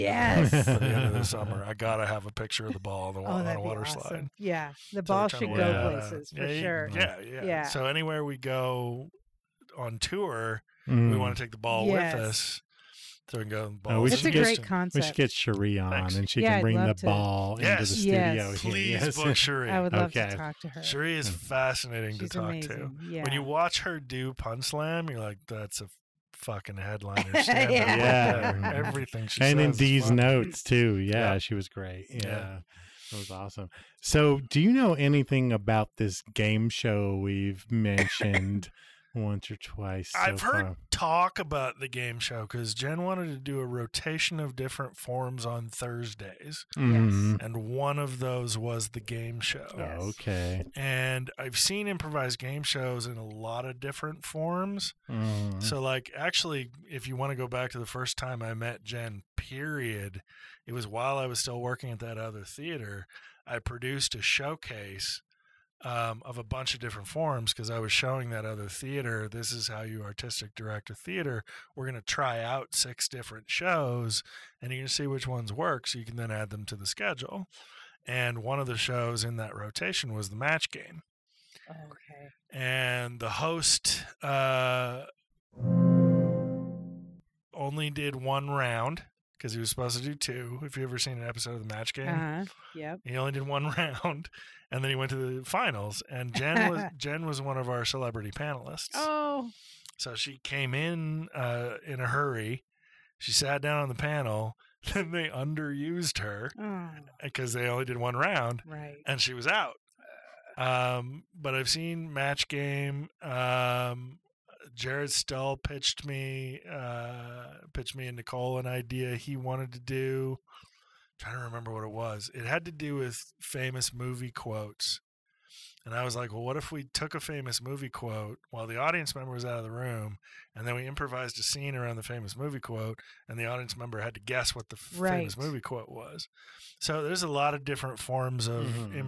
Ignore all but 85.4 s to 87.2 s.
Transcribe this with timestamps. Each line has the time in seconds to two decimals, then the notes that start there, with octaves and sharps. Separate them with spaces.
85.58 G#1 B2 F3 C4